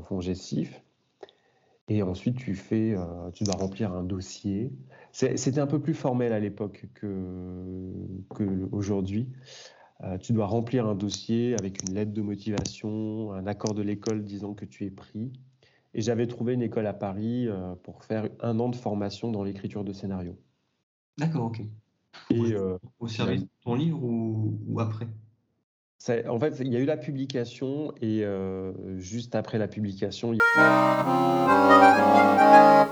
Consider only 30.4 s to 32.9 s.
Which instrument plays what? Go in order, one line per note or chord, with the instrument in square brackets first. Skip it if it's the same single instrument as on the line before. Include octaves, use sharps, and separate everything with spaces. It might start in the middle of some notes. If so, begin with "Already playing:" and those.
Already playing: [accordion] A#4
C3 G3 C4 D#4
C#3 F3 C4
G2 G3 C#4 C5
D#5
G5
G#2 G3 A#3 C#4 G#5
F5
D#3 G#3 C#4 G5
G#5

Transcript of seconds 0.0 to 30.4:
fonds gestif. Et ensuite, tu, fais, tu dois remplir un dossier. C'était un peu plus formel à l'époque qu'aujourd'hui. Tu dois remplir un dossier avec une lettre de motivation, un accord de l'école disant que tu es pris. Et j'avais trouvé une école à Paris pour faire un an de formation dans l'écriture de scénario. D'accord, ok. Et, euh, au service de ton livre ou, après? En fait, il y a eu la publication et euh, juste après la publication, il